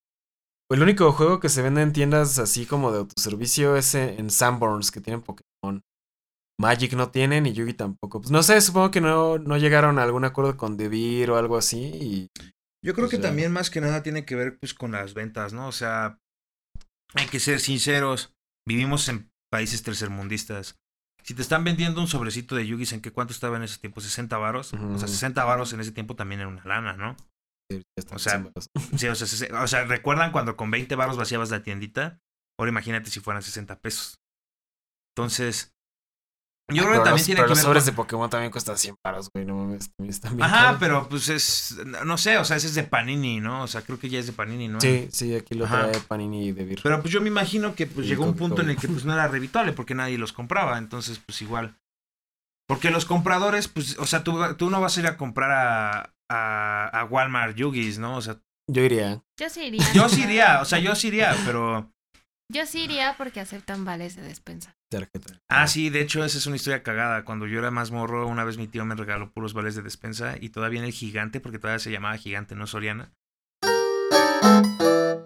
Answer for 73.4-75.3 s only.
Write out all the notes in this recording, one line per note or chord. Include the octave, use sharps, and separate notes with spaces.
G4 A#4
D4 D#4 G4 A4 C#5 D5
G#3 A3 B3 C4 A4
B5
E3 D5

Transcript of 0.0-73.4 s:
El único juego que se vende en tiendas así como de autoservicio es en, Sanborns, que tienen Pokémon. Magic no tienen y Yugi tampoco. Pues no sé, supongo que no, no llegaron a algún acuerdo con Devir o algo así. Y Yo creo que también más que nada tiene que ver pues con las ventas, ¿no? O sea, hay que ser sinceros. Vivimos en países tercermundistas. Si te están vendiendo un sobrecito de Yugis, ¿en qué cuánto estaba en ese tiempo? ¿60 varos? O sea, Ujú. 60 varos en ese tiempo también era una lana, ¿no? están O sea, Sí, o sea, o sea, ¿recuerdan cuando con 20 varos vaciabas la tiendita? Ahora imagínate si fueran 60 pesos. Entonces, yo creo que también los, tiene pero que los ver sobres con- de Pokémon también cuestan 100 paros, güey. No mames, también están bien Ajá, caros. pero pues es, no sé, o sea, ese es de Panini, ¿no? O sea, creo que ya es de Panini, ¿no? Sí, sí, aquí lo Ajá. trae Panini y Devir. Pero pues yo me imagino que pues llegó un punto en el que pues no era revitable porque nadie los compraba, entonces pues igual. Porque los compradores, pues, o sea, tú, tú no vas a ir a comprar a, a, a Walmart Yugis, ¿no? O sea, Yo iría. Yo sí iría. yo sí iría, o sea, yo sí iría, pero... Yo sí iría porque aceptan vales de despensa. Tarjeta. Ah, sí, de hecho esa es una historia cagada. Cuando yo era más morro, una vez mi tío me regaló puros vales de despensa y todavía en el gigante, porque todavía se llamaba gigante, no Soriana.